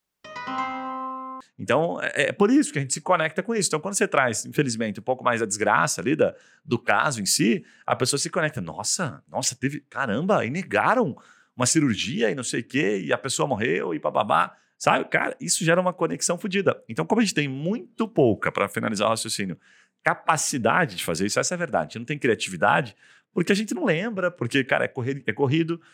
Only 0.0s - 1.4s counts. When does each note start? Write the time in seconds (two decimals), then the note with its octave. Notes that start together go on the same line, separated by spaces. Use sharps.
0.24 D#5
0.36 B4
0.47 C4
0.58 C5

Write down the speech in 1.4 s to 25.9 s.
Então, é, é por isso que a gente se conecta com isso. Então, quando você traz, infelizmente, um pouco mais da desgraça ali, da, do caso em si, a pessoa se conecta. Nossa, nossa, teve. Caramba, e negaram uma cirurgia e não sei o quê, e a pessoa morreu e bababá. Sabe, cara, isso gera uma conexão fodida. Então, como a gente tem muito pouca, para finalizar o raciocínio, capacidade de fazer isso, essa é a verdade. A gente não tem criatividade, porque a gente não lembra, porque, cara, é corrido, é corrido.